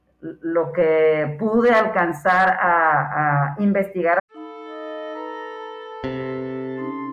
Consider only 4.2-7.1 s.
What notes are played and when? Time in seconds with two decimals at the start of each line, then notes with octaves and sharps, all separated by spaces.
4.34 D#4 A4 F5 B5
4.69 D#5
5.15 B4 A#5 B5
5.59 A5
6.04 C3
6.78 C#4 D#4 A5 C6